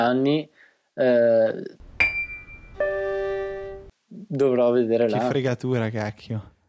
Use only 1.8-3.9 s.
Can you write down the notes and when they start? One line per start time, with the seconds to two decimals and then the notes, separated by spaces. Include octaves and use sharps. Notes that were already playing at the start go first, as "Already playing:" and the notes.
2.00 D7
2.80 G4 D5